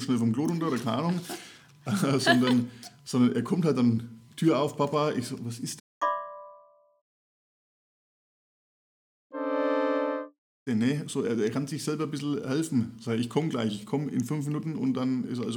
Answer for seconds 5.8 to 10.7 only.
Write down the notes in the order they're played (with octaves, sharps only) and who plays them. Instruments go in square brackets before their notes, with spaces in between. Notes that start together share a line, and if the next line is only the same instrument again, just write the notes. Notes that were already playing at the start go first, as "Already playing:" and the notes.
[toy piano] D5 E5 B5 C6 D6
[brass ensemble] C#4 D4 A4 C5 D5 D#5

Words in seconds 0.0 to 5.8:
schnell vom Klo runter oder keine Ahnung, sondern, sondern er kommt halt dann Tür auf, Papa. Ich so, was ist